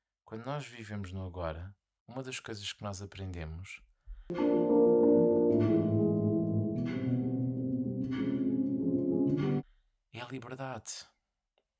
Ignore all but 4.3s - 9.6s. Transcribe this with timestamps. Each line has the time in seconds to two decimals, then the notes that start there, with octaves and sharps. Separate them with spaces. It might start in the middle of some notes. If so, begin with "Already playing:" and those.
Already playing: F3
4.38 A#3 D4
4.54 F3
4.69 A#3 D4
4.85 F3
5.01 A#3 D4
5.16 F3
5.32 A#3 D4
5.48 A2
5.64 E3 G#3
5.80 A2
5.96 E3 G#3
6.11 A2
6.27 E3 G#3
6.42 A2
6.58 E3 G#3
6.74 B2
6.89 G3 C4
7.05 B2
7.21 G3 C4
7.37 B2
7.52 G3 C4
7.68 B2
7.84 G3 C4
8.00 C3
8.15 F3 G#3 C#4
8.31 C3
8.47 F3 G#3 C#4
8.62 C3
8.78 F3 G#3 C#4
8.94 C3
9.09 F3 G#3 C#4
9.25 D3
9.41 G3 B3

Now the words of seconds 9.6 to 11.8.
é a liberdade.